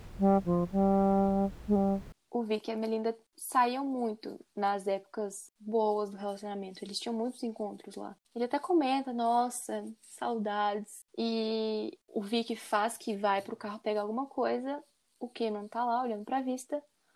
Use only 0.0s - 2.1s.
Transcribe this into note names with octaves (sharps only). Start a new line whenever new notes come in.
G3
F3
G3
G#3
G3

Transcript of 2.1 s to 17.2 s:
o Vic e a Melinda saíam muito nas épocas boas do relacionamento. Eles tinham muitos encontros lá. Ele até comenta, nossa, saudades. E o Vic faz que vai pro carro pegar alguma coisa. O Cameron tá lá olhando pra vista.